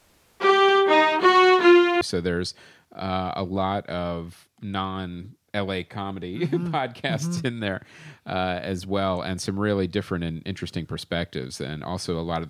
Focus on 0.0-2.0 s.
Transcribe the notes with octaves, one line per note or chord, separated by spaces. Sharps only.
G4
D#4
F#4
F4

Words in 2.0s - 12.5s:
So there's uh, a lot of non. LA comedy Mm-hmm. podcasts in there uh, as well, and some really different and interesting perspectives, and also a lot of